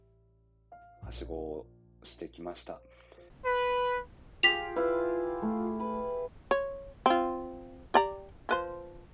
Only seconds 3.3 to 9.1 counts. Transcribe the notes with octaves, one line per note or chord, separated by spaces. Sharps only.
B4
F4 G4 G#4 B6 F7
E4 B4 F5
A3
B4
C#5
C4 F4
G4 D5 A#5
F3 B4 C5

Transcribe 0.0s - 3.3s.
はしごをしてきました。